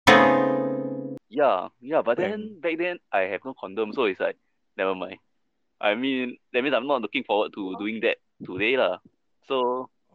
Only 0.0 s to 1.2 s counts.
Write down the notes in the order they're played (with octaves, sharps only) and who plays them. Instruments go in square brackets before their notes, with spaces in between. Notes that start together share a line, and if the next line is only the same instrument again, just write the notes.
[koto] C#3 A3 B3 C4 D#4 G#4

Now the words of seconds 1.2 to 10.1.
Yeah, yeah, but Bang. then back then I have no condom, so it's like never mind. I mean, that means I'm not looking forward to doing that today lah. So,